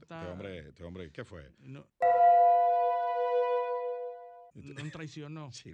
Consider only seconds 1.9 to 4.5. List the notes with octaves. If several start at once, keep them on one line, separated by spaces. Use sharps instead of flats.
B4 F5